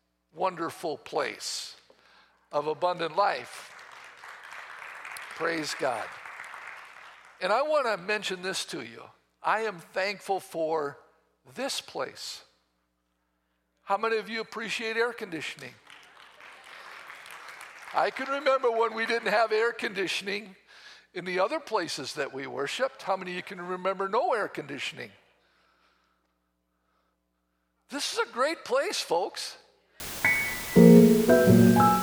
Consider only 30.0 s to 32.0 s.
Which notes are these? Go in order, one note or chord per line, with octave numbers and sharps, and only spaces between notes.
B6 C#7
F3 A#3 G#4 A#4 C5
A3
B3 F#4 B4 E5 G6
A#2 F#3
G#5 E6